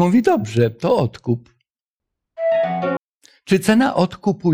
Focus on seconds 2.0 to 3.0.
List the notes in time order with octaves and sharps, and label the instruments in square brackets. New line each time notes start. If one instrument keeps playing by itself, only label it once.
[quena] E5
[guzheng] G#5 A#5
[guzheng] F2 [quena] F#5
[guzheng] C4 C#4 [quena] F#4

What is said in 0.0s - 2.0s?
mówi, dobrze, to odkup.